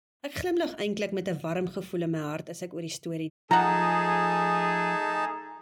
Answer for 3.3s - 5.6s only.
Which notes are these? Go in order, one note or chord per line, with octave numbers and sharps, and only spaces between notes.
F3 A3 D#4 G#4 F#5 A5 A#5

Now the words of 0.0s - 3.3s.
Ek glimlag eintlik met 'n warm gevoel in my hart as ek oor die storie